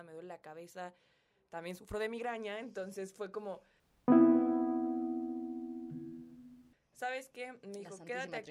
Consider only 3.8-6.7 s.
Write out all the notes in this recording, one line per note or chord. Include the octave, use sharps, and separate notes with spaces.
B3 C4 E4